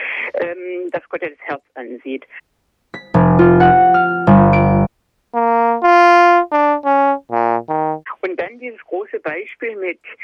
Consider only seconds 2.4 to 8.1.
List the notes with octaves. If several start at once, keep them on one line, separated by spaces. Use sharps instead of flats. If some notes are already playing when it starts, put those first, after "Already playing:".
B6
F1
F4
F#5
F6
G1
D7
A#3
F4
D4
C#4
A#2
D#3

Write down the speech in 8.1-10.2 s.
Und dann dieses große Beispiel mit